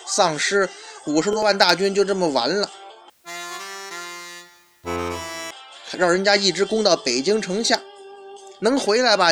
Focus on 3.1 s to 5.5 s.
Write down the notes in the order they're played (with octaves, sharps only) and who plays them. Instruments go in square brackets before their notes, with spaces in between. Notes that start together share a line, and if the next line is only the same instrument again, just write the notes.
[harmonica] F3 F4
F#4
G3 G4
F3 F4
[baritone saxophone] F2 [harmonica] E4
[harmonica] D#4
E3 E4